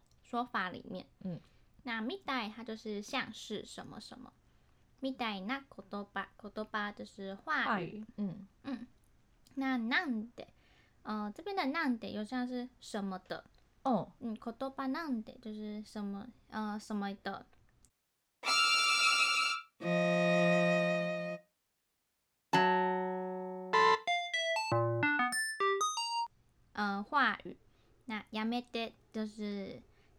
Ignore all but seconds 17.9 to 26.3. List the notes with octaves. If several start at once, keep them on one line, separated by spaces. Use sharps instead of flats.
D6 E6 F6
F3 D#5
F#3 A5
A4 B5 C6
F5
E5
A5
A#2
D4
B3
A6
G4
D#6
A#5